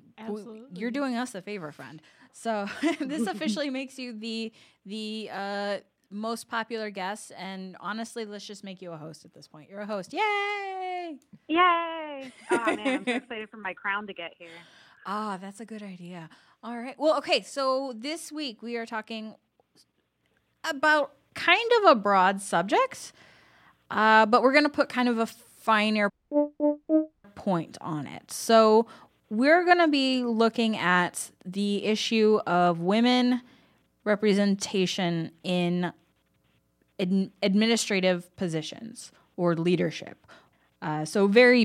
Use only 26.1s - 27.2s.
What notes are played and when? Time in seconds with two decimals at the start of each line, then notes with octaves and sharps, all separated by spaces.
26.33 D4
26.61 D4
26.90 D#4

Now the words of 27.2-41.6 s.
point on it. So we're going to be looking at the issue of women representation in ad- administrative positions or leadership. Uh, so, very